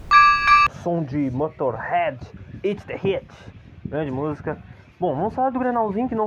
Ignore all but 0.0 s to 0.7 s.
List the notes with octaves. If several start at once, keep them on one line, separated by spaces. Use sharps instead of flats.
D6 G#6 D7
D6 G#6 D7